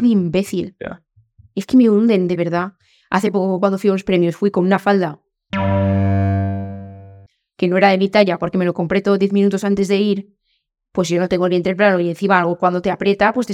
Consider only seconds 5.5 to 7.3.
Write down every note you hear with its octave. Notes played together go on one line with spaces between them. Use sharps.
G2 G3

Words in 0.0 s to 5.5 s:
un imbécil. Ya. Es que me hunden, de verdad. Hace poco, cuando fui a unos premios, fui con una falda